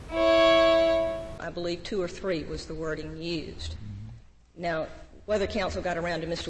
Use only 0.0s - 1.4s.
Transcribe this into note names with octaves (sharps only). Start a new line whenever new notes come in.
E4 C#5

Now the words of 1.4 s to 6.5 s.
I believe two or three was the wording used. Now, whether counsel got around to Mr.